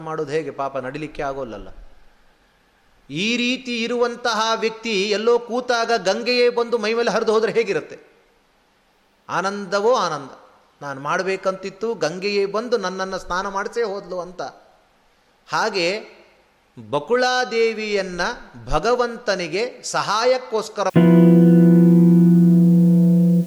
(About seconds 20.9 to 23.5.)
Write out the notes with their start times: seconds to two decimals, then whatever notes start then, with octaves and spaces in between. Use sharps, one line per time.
20.96 F3 B3 E4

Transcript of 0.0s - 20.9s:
ಮಾಡೋದು ಹೇಗೆ? ಪಾಪ ನಡಿಲಿಕ್ಕೆ ಆಗೋಲ್ಲಲ್ಲ. ಈ ರೀತಿ ಇರುವಂತಹ ವ್ಯಕ್ತಿ ಎಲ್ಲೋ ಕೂತಾಗ ಗಂಗೆಯೇ ಬಂದು ಮೈಮೇಲೆ ಹರಿದು ಹೋದರೆ ಹೇಗಿರುತ್ತೆ? ಆನಂದವೋ ಆನಂದ. ನಾನು ಮಾಡಬೇಕಂತಿತ್ತು, ಗಂಗೆಯೇ ಬಂದು ನನ್ನನ್ನು ಸ್ನಾನ ಮಾಡಿಸೇ ಹೋದ್ಲು ಅಂತ. ಹಾಗೆ ಬಕುಳಾದೇವಿಯನ್ನು ಭಗವಂತನಿಗೆ ಸಹಾಯಕ್ಕೋಸ್ಕರ